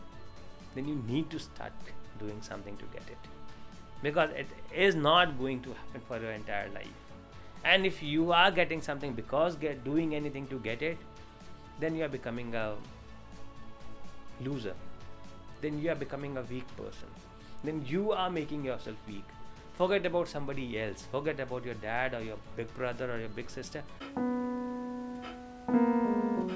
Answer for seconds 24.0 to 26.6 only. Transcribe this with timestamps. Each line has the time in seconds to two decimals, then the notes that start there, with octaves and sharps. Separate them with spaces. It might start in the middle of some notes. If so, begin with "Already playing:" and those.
Already playing: C#4
24.17 B3
25.68 B3
25.74 A#3
26.05 G#3
26.37 F#3